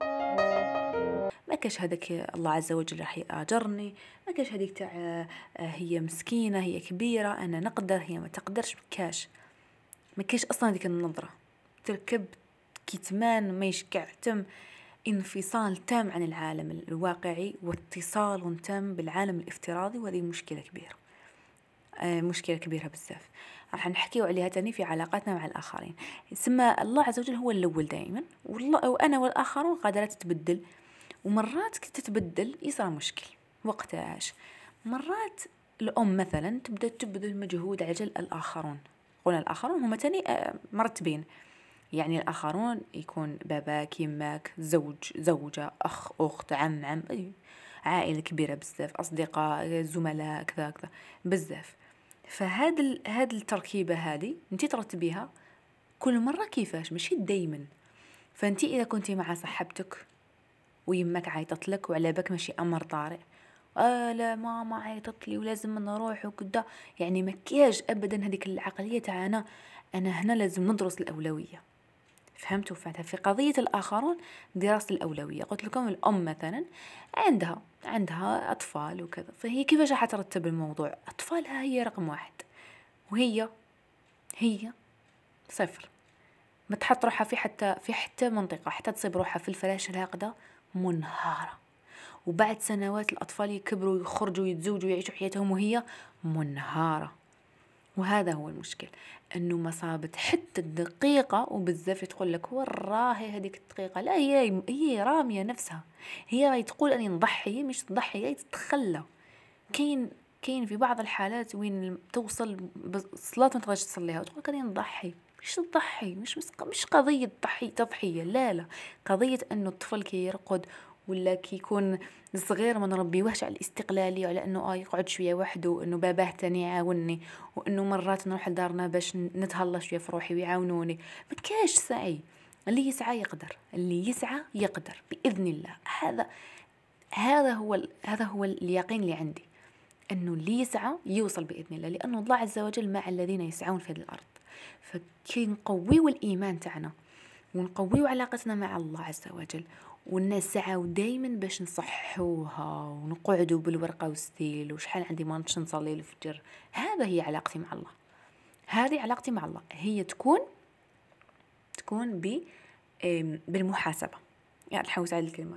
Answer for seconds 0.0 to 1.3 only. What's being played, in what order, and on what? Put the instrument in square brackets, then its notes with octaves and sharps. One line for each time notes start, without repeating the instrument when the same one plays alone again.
[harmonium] C#4 [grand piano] D#5
[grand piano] F5
[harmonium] G3
[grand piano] D#5
F5
[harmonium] C#4 [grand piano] D#5
[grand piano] D#5
[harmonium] F2
[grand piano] A#4
[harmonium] G3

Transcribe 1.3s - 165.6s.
ما كاش هذاك الله عز وجل راح يآجرني ما كاش هذيك تاع آه، هي مسكينة هي كبيرة أنا نقدر هي ما تقدرش ما كاش. ما كاش أصلا هذيك النظرة. تركب كتمان ما يشكع تم. انفصال تام عن العالم الواقعي واتصال تام بالعالم الافتراضي وهذه مشكلة كبيرة. مشكلة كبيرة بزاف. راح نحكيو عليها تاني في علاقاتنا مع الآخرين. سما الله عز وجل هو الأول دائما والله وأنا والآخرون قادرة تتبدل. ومرات تتبدل يصير مشكل وقتاش. مرات الأم مثلا تبدأ تبذل مجهود عجل الآخرون. قلنا الآخرون هم تاني آه، مرتبين. يعني الآخرون يكون باباك يماك زوج زوجة أخ أخت عم عم عائلة كبيرة بزاف أصدقاء زملاء كذا كذا بزاف. فهاد هاد التركيبة هذه انت ترتبيها كل مرة كيفاش؟ ماشي دايما. فانت إذا كنتي مع صاحبتك ويمك عيطت لك وعلى بالك ماشي أمر طارئ آه لا ماما عيطت لي ولازم نروح وكدا. يعني ما كياش ابدا هذيك العقلية تاعنا أنا هنا لازم ندرس الأولوية. فهمتوا؟ فهمتها في قضية الآخرون دراسة الأولوية. قلت لكم الأم مثلا عندها عندها أطفال وكذا. فهي كيفاش راح ترتب الموضوع؟ أطفالها هي رقم واحد. وهي هي صفر. ما تحط روحها في حتى في حتى منطقة. حتى تصيب روحها في الفلاشة الهاقدة منهارة. وبعد سنوات الأطفال يكبروا ويخرجوا ويتزوجوا ويعيشوا حياتهم وهي منهارة. وهذا هو المشكل إنه ما صابت حتى الدقيقة وبزاف تقول لك وراهي هذيك الدقيقة لا هي هي رامية نفسها هي راهي تقول اني نضحي مش تضحي هي تتخلى. كاين كاين في بعض الحالات وين توصل الصلاة ما تقدرش تصليها وتقول اني نضحي. مش تضحي مش مش قضية ضحي تضحية لا لا. قضية إنه الطفل كي يرقد ولا كي يكون صغير ما نربيوهش على الاستقلالية وعلى إنه آه يقعد شوية وحده انه باباه تاني يعاونني وإنه مرات نروح لدارنا باش نتهلا شوية في روحي ويعاونوني. ما كاش سعي. اللي يسعى يقدر اللي يسعى يقدر بإذن الله. هذا هذا هو هذا هو اليقين اللي عندي إنه اللي يسعى يوصل بإذن الله لأنه الله عز وجل مع الذين يسعون في هذه الأرض. فكي نقويو الإيمان تاعنا ونقويو علاقتنا مع الله عز وجل والناس سعاو دايما باش نصحوها ونقعدوا بالورقة والستيل وشحال عندي ما نصلي الفجر. هذا هي علاقتي مع الله. هذه علاقتي مع الله. هي تكون تكون ب بالمحاسبة. يعني نحوس على الكلمة.